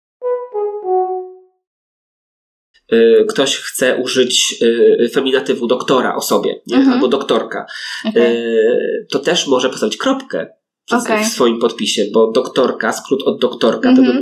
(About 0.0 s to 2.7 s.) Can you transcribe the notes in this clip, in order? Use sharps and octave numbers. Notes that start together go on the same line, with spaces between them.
B4
G#4
F#4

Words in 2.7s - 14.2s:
y, ktoś chce użyć y, feminatywu doktora o sobie, nie? Mhm. albo doktorka, okay. To też może postawić kropkę okay. w swoim podpisie, bo doktorka, skrót od doktorka, mm -hmm. to mhm.